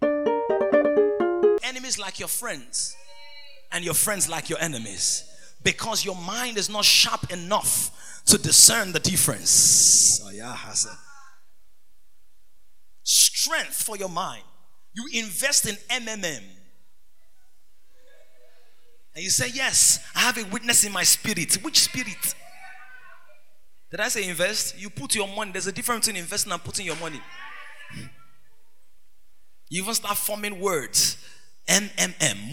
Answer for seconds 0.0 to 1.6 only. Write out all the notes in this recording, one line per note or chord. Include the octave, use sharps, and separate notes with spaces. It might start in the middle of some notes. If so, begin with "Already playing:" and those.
D4 D5
A#4
G4 D#5
D5
D4 D5
D5
G#4
F4
G#4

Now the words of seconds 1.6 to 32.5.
enemies like your friends and your friends like your enemies because your mind is not sharp enough to discern the difference. Oh, yeah, Strength for your mind. You invest in MMM. And you say, Yes, I have a witness in my spirit. Which spirit? Did I say invest? You put your money. There's a difference between investing and putting your money. You even start forming words. MMM,